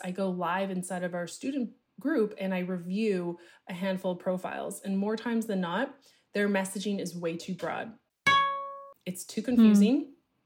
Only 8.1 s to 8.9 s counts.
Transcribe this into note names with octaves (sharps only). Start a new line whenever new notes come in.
C#5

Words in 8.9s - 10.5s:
It's too confusing. Mm.